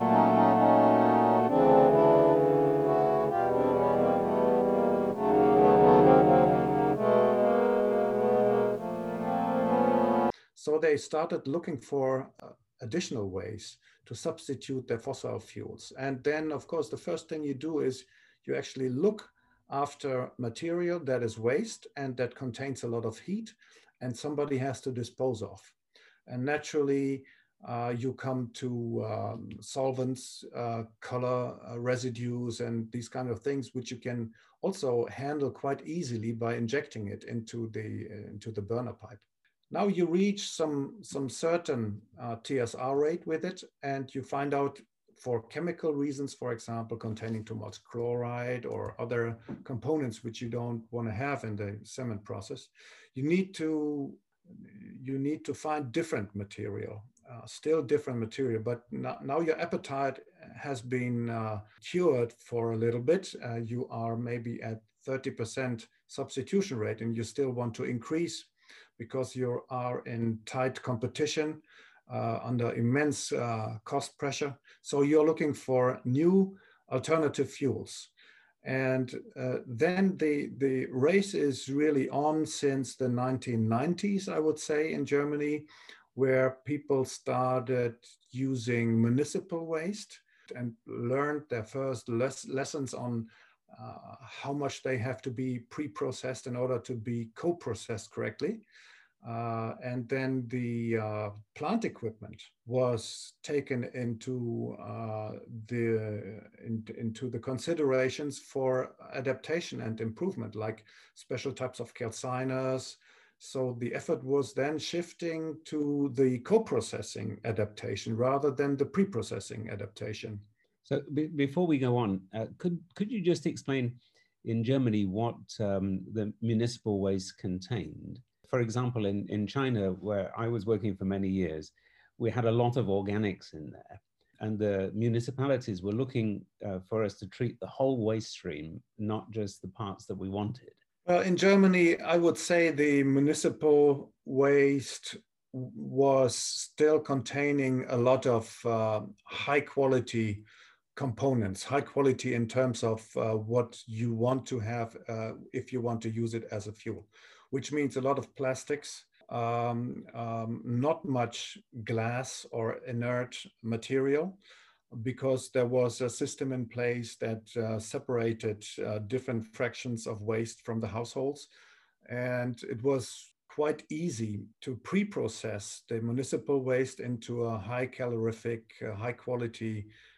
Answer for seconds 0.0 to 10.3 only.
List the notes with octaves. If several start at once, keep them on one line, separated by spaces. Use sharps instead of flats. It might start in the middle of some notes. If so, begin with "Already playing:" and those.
Already playing: A#2 F#3 A3
C#4 D#4
C#4 D#4
C#4 D#4
D2 C#3 E3 C4 D4
D4 E4
E4 F#4
E2 B2 G3 F4 G4
C4 D4
B3 C#4
A#3 C4
A3 B3
A#3
D#2 C#3 F#3 A3
A#3
A3 B3
A3 B3
A#3 C4
A#3 C4
A#3
A#3
B2 G#3 A3
A#3
A#3
A3 B3
A#3
A#2 F3 A3 A#3
A#3 C4
B3 C#4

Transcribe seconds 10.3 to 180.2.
So they started looking for uh, additional ways to substitute their fossil fuels. And then, of course, the first thing you do is you actually look after material that is waste and that contains a lot of heat and somebody has to dispose of. And naturally, uh, you come to um, solvents, uh, color uh, residues, and these kind of things, which you can also handle quite easily by injecting it into the into the burner pipe. Now you reach some, some certain uh, TSR rate with it, and you find out for chemical reasons, for example, containing too much chloride or other components which you don't want to have in the cement process, you need to you need to find different material, uh, still different material. But now, your appetite has been uh, cured for a little bit. Uh, you are maybe at 30% substitution rate, and you still want to increase because you are in tight competition uh, under immense uh, cost pressure. So you're looking for new alternative fuels. And uh, then the, the race is really on since the 1990s, I would say, in Germany, where people started using municipal waste and learned their first les- lessons on uh, how much they have to be pre-processed in order to be co-processed correctly. Uh, and then the uh, plant equipment was taken into uh, the in, into the considerations for adaptation and improvement, like special types of calciners. So the effort was then shifting to the co-processing adaptation rather than the pre-processing adaptation. So before we go on, uh, could could you just explain in Germany what um, the municipal waste contained? For example, in, in China, where I was working for many years, we had a lot of organics in there. And the municipalities were looking uh, for us to treat the whole waste stream, not just the parts that we wanted. Well, in Germany, I would say the municipal waste was still containing a lot of uh, high quality components, high quality in terms of uh, what you want to have uh, if you want to use it as a fuel, which means a lot of plastics, um, um, not much glass or inert material. because there was a system in place that uh, separated uh, different fractions of waste from the households. And it was quite easy to pre process the municipal waste into a high calorific, uh, high quality